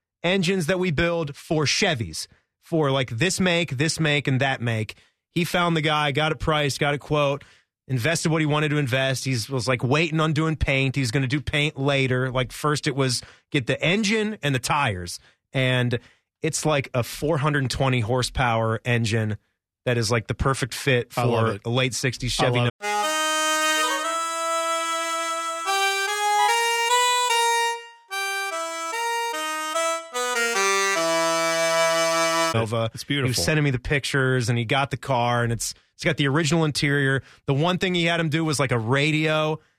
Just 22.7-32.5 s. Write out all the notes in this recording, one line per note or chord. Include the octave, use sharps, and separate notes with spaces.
G#3 G#4
D#4 D#5
A#4
B4
C#5
D#5
E4 E5
G4 G5
G#4 G#5
B5
A#4 A#5
A#5
B4 B5
A#4 A#5
G4 G5
E4 E5
A#4 A#5
D#4 D#5
E4 E5
B3 B4
A#3 A#4
G3 G4
E3 E4